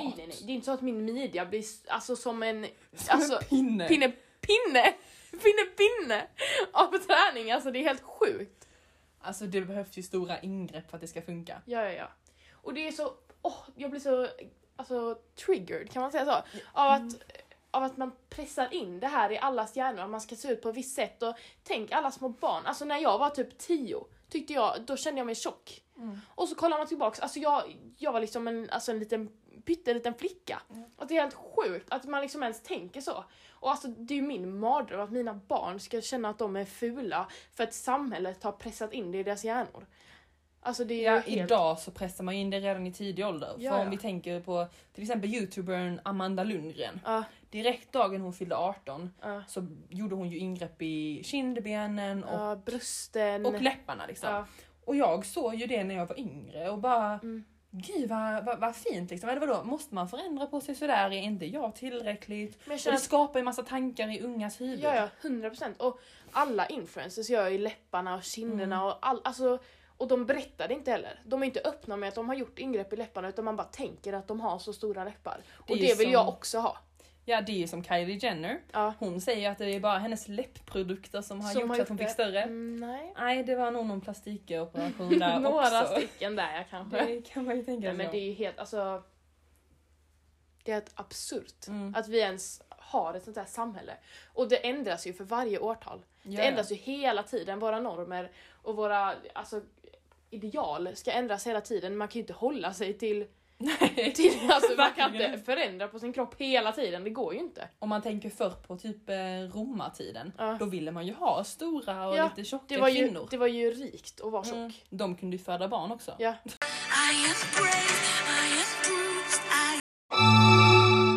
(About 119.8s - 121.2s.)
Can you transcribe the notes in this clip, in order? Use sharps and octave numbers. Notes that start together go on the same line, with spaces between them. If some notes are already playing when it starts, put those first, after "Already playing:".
A2 F#4 A5 D6 E6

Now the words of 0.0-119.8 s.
Nej, nej, nej. Det är inte så att min midja blir alltså som en... Som alltså, en pinne. pinne. Pinne! Pinne, pinne! Av träning, alltså det är helt sjukt. Alltså det behövs ju stora ingrepp för att det ska funka. Ja, ja, ja. Och det är så... Åh, jag blir så alltså, triggered, kan man säga så? Av att av att man pressar in det här i allas hjärnor, att man ska se ut på ett visst sätt och tänk alla små barn, alltså när jag var typ tio tyckte jag, då kände jag mig tjock. Och så kollar man tillbaks, alltså jag, jag var liksom en, alltså en liten pytteliten flicka. Och det är helt sjukt att man liksom ens tänker så. Och alltså det är ju min mardröm att mina barn ska känna att de är fula för att samhället har pressat in det i deras hjärnor. Alltså det är Ja, helt... idag så pressar man in det redan i tidig ålder. Ja, För ja. om vi tänker på till exempel youtubern Amanda Lundgren. Ja, Direkt dagen hon fyllde 18 ja, så gjorde hon ju ingrepp i kindbenen och, ja, brösten. och läpparna liksom. Ja. Och jag såg ju det när jag var yngre och bara Mm. Gud vad, vad, vad fint liksom. Eller vadå, måste man förändra på sig sådär? Är inte jag tillräckligt? Men jag Och det skapar ju massa tankar i ungas huvud. Ja, ja, 100 procent. Och alla influencers gör ju läpparna och kinderna Mm. och all, alltså, och de berättar det inte heller. De är inte öppna med att de har gjort ingrepp i läpparna utan man bara tänker att de har så stora läppar. Det och det vill som- jag också ha. Ja, det är ju som Kylie Jenner. Ja. Hon säger att det är bara hennes läppprodukter som har Som gjort har så att hon fick det. större. Mm, nej. Nej, det var nog någon plastikoperation där Några också. stycken där jag kanske. Det kan man ju tänka sig. men det är ju helt, alltså. Det är helt absurt Mm. att vi ens har ett sånt här samhälle. Och det ändras ju för varje årtal. Ja, Det ja. ändras ju hela tiden, våra normer och våra alltså, ideal ska ändras hela tiden. Man kan ju inte hålla sig till, Nej. till alltså, man kan inte förändra på sin kropp hela tiden, det går ju inte. Om man tänker förr på typ eh, romartiden, Ja. då ville man ju ha stora och Ja, lite tjocka Det var, ju, kvinnor. det var ju rikt att vara tjock. Mm. De kunde ju föda barn också. Ja. I am brave, I am bruised, I